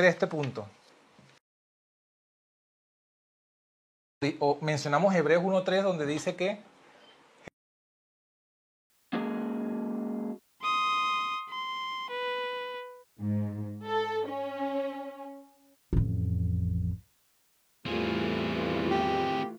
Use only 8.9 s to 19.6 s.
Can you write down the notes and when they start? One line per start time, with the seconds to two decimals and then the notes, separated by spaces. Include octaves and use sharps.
9.13 G#3 A#3 C#4 F#4 G#4 A#4
10.62 C6 D#6
11.50 C6
12.10 B4
13.21 G#2
13.85 A4
14.27 C#4
15.93 A1 F2
17.86 E2 E3 G3 A3 C4 F4 G#4
18.91 G4